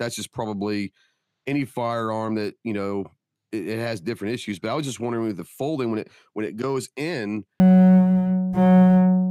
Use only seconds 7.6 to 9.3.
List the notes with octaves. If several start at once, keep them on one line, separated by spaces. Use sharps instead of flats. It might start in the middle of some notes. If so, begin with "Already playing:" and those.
Already playing: F#3
F#3